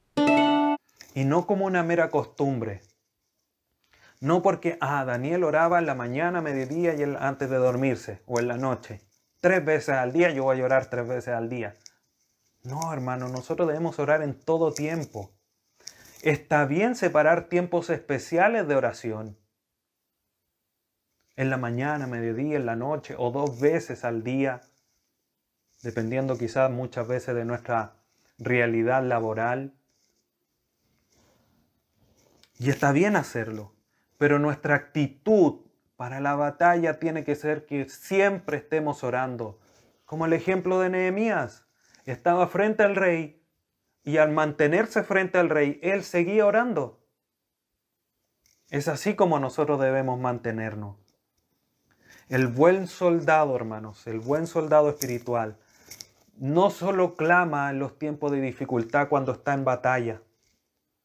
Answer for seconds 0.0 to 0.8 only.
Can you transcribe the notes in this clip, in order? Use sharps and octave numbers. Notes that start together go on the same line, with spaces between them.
D4
E5
F#5